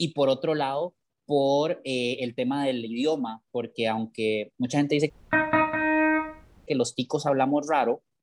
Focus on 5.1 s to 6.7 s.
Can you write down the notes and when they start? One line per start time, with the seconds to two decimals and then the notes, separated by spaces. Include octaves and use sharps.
5.33 D#4
5.53 D#4
5.73 D#4